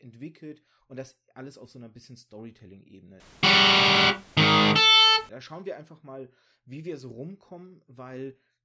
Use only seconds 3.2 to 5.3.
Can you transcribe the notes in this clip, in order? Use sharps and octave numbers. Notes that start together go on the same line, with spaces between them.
G3 F#4
G#2 D#3
A4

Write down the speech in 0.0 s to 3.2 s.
entwickelt und das alles auf so einer bisschen Storytelling-Ebene.